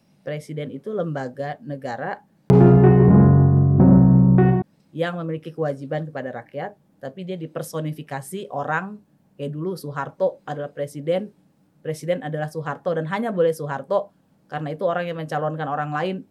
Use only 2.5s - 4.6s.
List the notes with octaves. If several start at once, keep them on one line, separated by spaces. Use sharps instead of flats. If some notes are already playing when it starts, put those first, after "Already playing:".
Already playing: C#2 C3 F#3 G#4
F4
F#4
F#2 C#3 G#3
C2 C3 F#3
F#4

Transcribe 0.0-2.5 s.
presiden itu lembaga negara